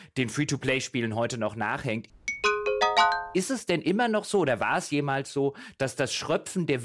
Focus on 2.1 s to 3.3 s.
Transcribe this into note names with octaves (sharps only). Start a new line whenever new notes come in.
C#7
G#4 C6 D#6 F#6 D7 D#7
G#4 C5
D#5 F#5 A#5 D#6
F5 A5 C6 D#6 F#6
G6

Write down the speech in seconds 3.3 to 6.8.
Ist es denn immer noch so oder war es jemals so, dass das Schröpfen der